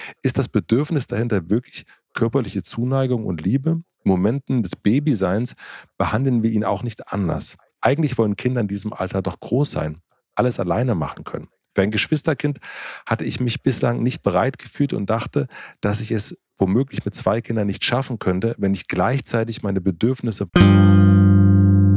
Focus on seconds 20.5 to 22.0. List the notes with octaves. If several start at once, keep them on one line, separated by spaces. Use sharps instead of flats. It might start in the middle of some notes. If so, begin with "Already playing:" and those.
G2 F3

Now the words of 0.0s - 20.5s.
Ist das Bedürfnis dahinter wirklich körperliche Zuneigung und Liebe? In Momenten des Babyseins behandeln wir ihn auch nicht anders. Eigentlich wollen Kinder in diesem Alter doch groß sein, alles alleine machen können. Für ein Geschwisterkind hatte ich mich bislang nicht bereit gefühlt und dachte, dass ich es womöglich mit zwei Kindern nicht schaffen könnte, wenn ich gleichzeitig meine Bedürfnisse